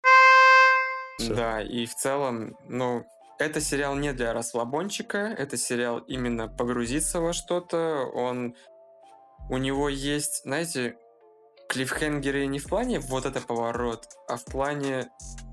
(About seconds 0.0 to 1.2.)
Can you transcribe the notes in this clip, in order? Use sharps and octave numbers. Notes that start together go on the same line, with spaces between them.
C5